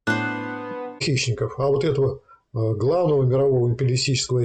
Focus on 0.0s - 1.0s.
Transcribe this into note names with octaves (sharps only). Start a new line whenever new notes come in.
A2 B3 D4 C5 F#6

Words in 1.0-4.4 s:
хищников, а вот этого э, главного мирового империалистического